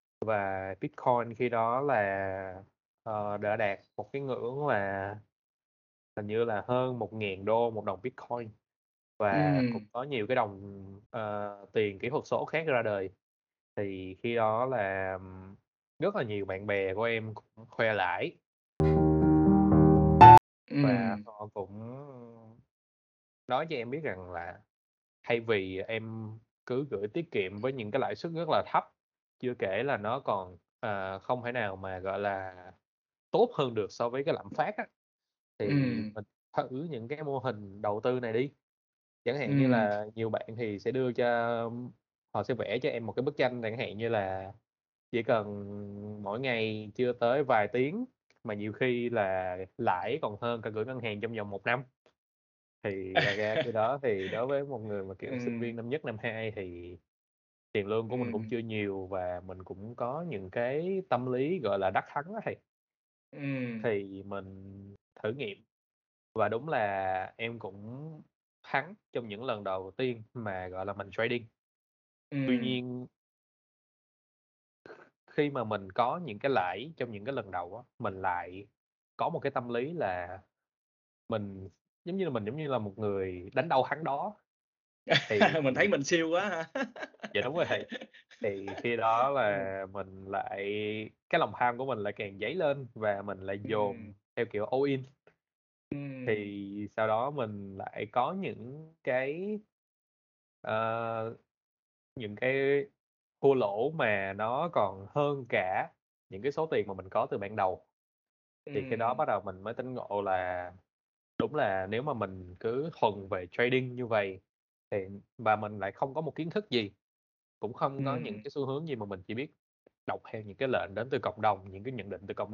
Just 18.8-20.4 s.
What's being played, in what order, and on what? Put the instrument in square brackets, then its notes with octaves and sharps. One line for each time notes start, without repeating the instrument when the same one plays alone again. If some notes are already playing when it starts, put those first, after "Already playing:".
Already playing: [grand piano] D#2
D#3
D#3
G3
D#2
D#2
[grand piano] A#2 [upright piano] F#5 A5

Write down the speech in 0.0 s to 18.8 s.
và Bitcoin khi đó là, ờ, đã đạt một cái ngưỡng là hình như là hơn $1.000 một đồng Bitcoin. Và cũng Ừm. có nhiều cái đồng, ờ, tiền kỹ thuật số khác ra đời. Thì khi đó là rất là nhiều bạn bè của em cũng khoe lãi